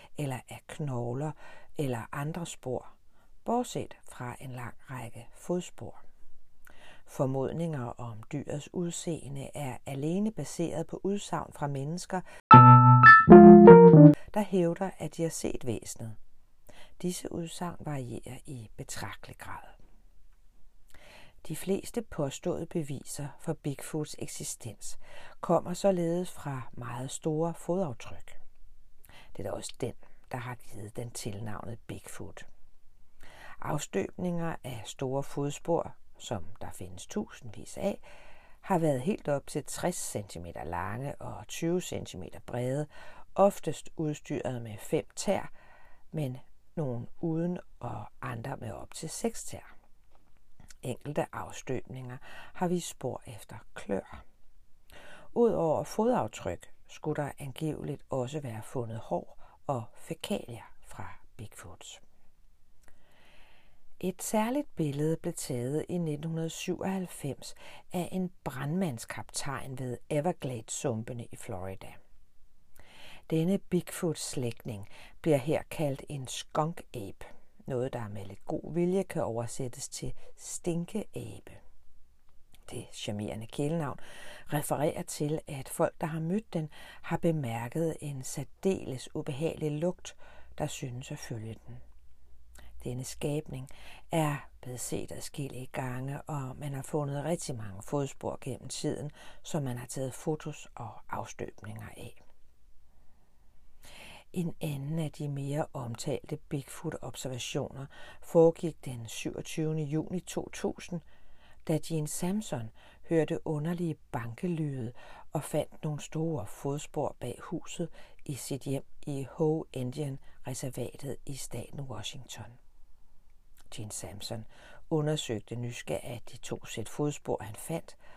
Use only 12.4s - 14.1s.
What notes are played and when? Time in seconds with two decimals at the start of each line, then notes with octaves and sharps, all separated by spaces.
12.51 B2 A5 E6
13.03 E6 A6
13.27 D2 F3 G#3 F4
13.67 F3 A#4
13.93 D#3 D4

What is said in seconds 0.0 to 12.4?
eller af knogler eller andre spor, bortset fra en lang række fodspor. Formodninger om dyrets udseende er alene baseret på udsagn fra mennesker,